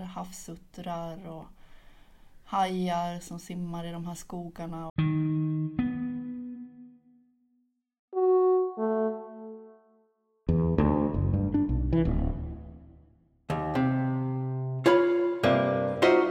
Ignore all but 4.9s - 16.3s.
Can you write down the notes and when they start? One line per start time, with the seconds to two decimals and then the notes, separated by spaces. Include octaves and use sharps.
4.98 D#3
5.79 B3
8.14 F#4
8.78 A3
10.49 E2
10.78 D2
11.14 F#1
11.34 G2
11.54 D4
11.69 B1
11.93 E3
12.05 D1
13.50 D#2
13.75 C3
14.86 F4 C#5 F5 B5
15.43 G2 C3 A#3
16.02 D#4 F4 F#4 C5 D#5 E5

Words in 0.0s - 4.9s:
havsuttrar och hajar som simmar i de här skogarna